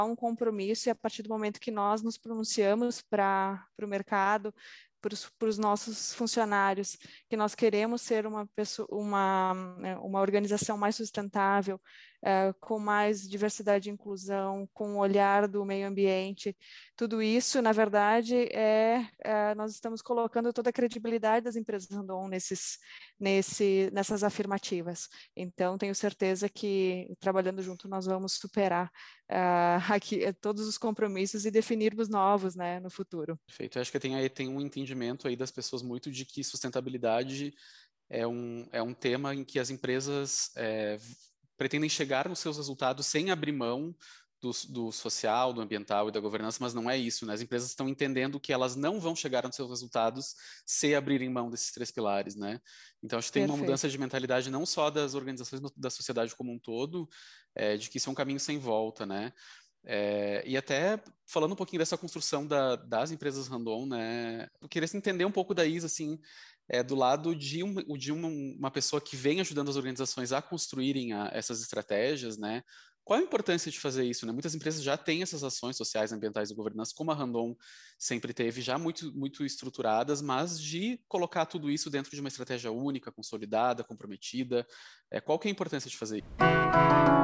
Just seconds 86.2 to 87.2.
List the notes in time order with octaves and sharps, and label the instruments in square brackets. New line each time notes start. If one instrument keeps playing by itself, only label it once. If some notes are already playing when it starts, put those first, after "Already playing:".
[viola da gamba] C#3 E3 [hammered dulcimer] F#4
[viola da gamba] C#3 E3 [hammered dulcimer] E4
[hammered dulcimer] D4
C#4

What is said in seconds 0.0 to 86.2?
um compromisso e a partir do momento que nós nos pronunciamos para o mercado, para os nossos funcionários, que nós queremos ser uma, pessoa, uma, né, uma organização mais sustentável, é, com mais diversidade e inclusão, com o olhar do meio ambiente. Tudo isso, na verdade, é, é nós estamos colocando toda a credibilidade das empresas Randon nesses, nesse, nessas afirmativas. Então, tenho certeza que, trabalhando junto, nós vamos superar uh, aqui todos os compromissos e definirmos novos né, no futuro. Perfeito. Eu acho que tem, aí, tem um entendimento aí das pessoas muito de que sustentabilidade é um, é um tema em que as empresas é, pretendem chegar nos seus resultados sem abrir mão do, do, social, do ambiental e da governança, mas não é isso, né? As empresas estão entendendo que elas não vão chegar nos seus resultados se abrirem mão desses três pilares, né? Então, acho que tem Perfeito. uma mudança de mentalidade não só das organizações, mas da sociedade como um todo, é, de que isso é um caminho sem volta, né? É, e até falando um pouquinho dessa construção da, das empresas random, né? Eu queria entender um pouco da Isa, assim, é, do lado de, um, de uma, uma, pessoa que vem ajudando as organizações a construírem a, essas estratégias, né? Qual a importância de fazer isso? Né? Muitas empresas já têm essas ações sociais, ambientais e governança, como a Randon sempre teve, já muito, muito estruturadas, mas de colocar tudo isso dentro de uma estratégia única, consolidada, comprometida. É, qual que é a importância de fazer